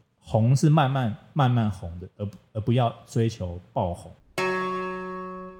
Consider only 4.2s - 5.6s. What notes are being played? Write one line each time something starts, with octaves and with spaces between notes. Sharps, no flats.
F#3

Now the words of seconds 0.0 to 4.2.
红是慢慢慢慢红的，而而不要追求爆红。